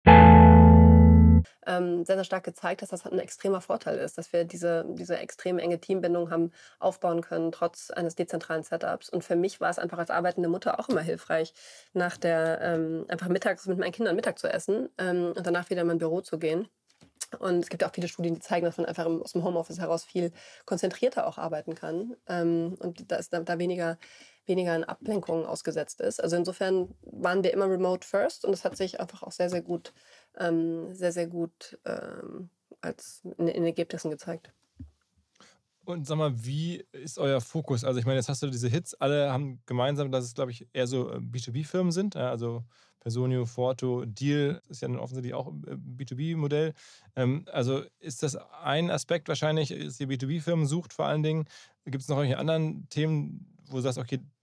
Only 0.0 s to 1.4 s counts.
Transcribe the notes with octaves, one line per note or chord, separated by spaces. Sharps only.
E2 A3 B4 F5 G#5 A5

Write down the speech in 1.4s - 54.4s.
ähm, sehr, sehr stark gezeigt, dass das ein extremer Vorteil ist, dass wir diese, diese extrem enge Teambindung haben aufbauen können, trotz eines dezentralen Setups. Und für mich war es einfach als arbeitende Mutter auch immer hilfreich, nach der ähm, einfach mittags mit meinen Kindern Mittag zu essen ähm, und danach wieder in mein Büro zu gehen. Und es gibt auch viele Studien, die zeigen, dass man einfach aus dem Homeoffice heraus viel konzentrierter auch arbeiten kann ähm, und da ist da, weniger weniger in Ablenkungen ausgesetzt ist. Also insofern waren wir immer remote first und es hat sich einfach auch sehr, sehr gut, ähm, sehr, sehr gut ähm, als in, in Ergebnissen gezeigt. Und sag mal, wie ist euer Fokus? Also ich meine, jetzt hast du diese Hits, alle haben gemeinsam, dass es, glaube ich, eher so äh, B2B-Firmen sind. Also Personio, Forto, Deal ist ja offensichtlich auch äh, B2B-Modell. Ähm, also ist das ein Aspekt wahrscheinlich, dass ihr B2B-Firmen sucht vor allen Dingen. Gibt es noch irgendwelche anderen Themen, wo du sagst, okay,